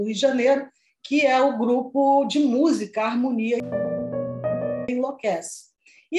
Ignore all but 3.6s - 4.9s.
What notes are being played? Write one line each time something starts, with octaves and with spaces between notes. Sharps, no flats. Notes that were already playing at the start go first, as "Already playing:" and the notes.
Already playing: B2 B3 D5
G#3 D5
D5
B2 D5
C#5
B2
D#5
B3
D5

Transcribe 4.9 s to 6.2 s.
Enlouquece. E